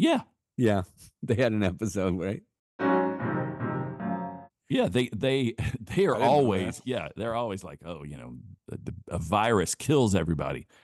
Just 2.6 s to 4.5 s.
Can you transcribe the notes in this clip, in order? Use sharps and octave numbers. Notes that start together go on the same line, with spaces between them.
G#2 F#3 C#4 F#4
F#1 F2 C3 D#3
F#1 F2 C3 D#3
F#2 C#3 F3